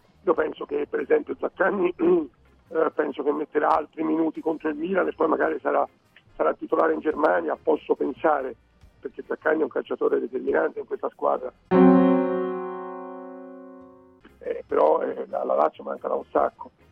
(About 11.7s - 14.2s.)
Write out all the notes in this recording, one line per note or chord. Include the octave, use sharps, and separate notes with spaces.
F#3 C4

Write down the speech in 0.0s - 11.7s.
io penso che per esempio Zaccagni eh, penso che metterà altri minuti contro il Milan e poi magari sarà, sarà titolare in Germania, posso pensare, perché Zaccagni è un calciatore determinante in questa squadra,